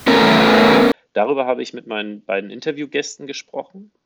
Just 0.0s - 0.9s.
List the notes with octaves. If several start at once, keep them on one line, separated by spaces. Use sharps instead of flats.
A3 B3 C#4 A#4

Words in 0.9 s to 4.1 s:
darüber habe ich mit meinen beiden Interviewgästen gesprochen.